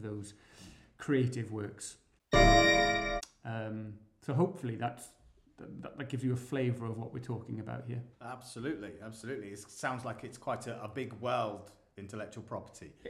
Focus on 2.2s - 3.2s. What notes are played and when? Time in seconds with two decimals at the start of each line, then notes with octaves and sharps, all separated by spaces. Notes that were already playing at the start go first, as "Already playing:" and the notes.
2.33 D1 G#3 E4 D5 F5 A#6 D7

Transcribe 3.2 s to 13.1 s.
Um, so hopefully that's that, that gives you a flavour of what we're talking about here. Absolutely, absolutely. It sounds like it's quite a, a big world intellectual property.